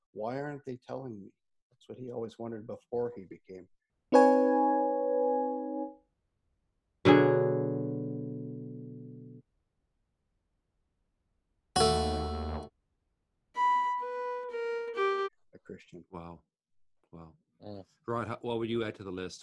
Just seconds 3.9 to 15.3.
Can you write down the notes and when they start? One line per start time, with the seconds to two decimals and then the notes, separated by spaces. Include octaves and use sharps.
4.12 C4 D#4 B4 C#5 G#5
7.05 B2 D3 F#3 G#4
11.76 D#2 A3 F#4
13.56 B5
13.99 B4
14.50 A#4
14.95 G4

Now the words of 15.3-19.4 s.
a Christian. Wow, wow. Mm. Rod, what would you add to the list?